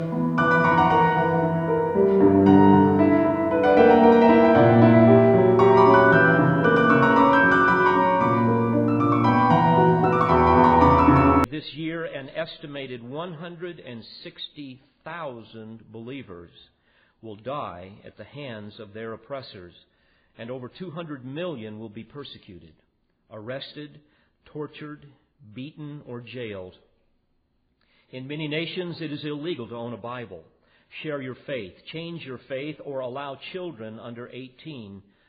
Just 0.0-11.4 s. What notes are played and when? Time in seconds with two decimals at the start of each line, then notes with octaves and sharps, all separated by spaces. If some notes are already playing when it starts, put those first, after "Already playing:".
Already playing: E3
0.12 B3
0.38 E3 D6 F#6
0.51 B5 D6
0.64 E3 A#5 C#6
0.78 F#5 A#5
0.90 A#4 F#5 A#5
1.16 E3
1.42 E4
1.68 A#4
1.94 G3
2.21 G2
2.46 D3 F#5 A#5
2.73 D3
2.99 E4
3.25 E4
3.51 B4
3.63 D5 F#5
3.77 A#3 E5 G5
3.90 F#5 A#5
4.03 A#3 G5
4.12 A#5
4.21 E5 G5
4.29 E4
4.45 G5
4.55 A#2 D5 F#5
4.82 E4
5.07 G4
5.33 F#3
5.59 G4 A#5 C#6
5.77 B5 D6
5.86 C#4
5.94 D6 F#6
6.12 E3 E6 G6
6.38 C#3
6.63 A#3 D6 F#6
6.76 D6 F#6
6.89 C#3 C#6 E6
7.02 A#5 C#6
7.16 C#4 B5 D6
7.33 E6 G6
7.42 F#3
7.51 D6 F#6
7.68 F#3 B5 D6
7.86 A#5 C#6
7.94 C#4
8.20 A#2 B5 D6
8.47 A#3
8.73 D4
8.88 E6
8.98 A#2 D6
9.12 C#6
9.24 B3 G5 B5
9.50 E3 F#5 A#5
9.77 F#4
10.03 F#4 E6
10.12 D6
10.21 C#6
10.29 E2 G5 B5
10.47 G5 B5
10.55 E2
10.64 A#5 C#6
10.81 C#3 B5 D6
10.98 C#6 E6
11.08 C#3
11.16 C#6 E6